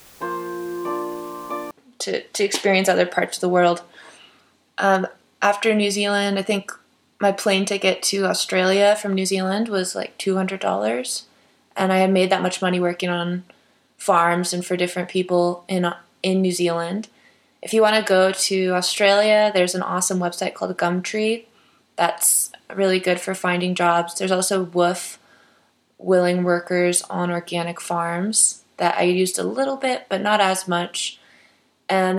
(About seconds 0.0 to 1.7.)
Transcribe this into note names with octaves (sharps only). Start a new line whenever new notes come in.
F3 A#3 F4 C5
A#3 D4 F4 D5
A#3 D4 F4 D5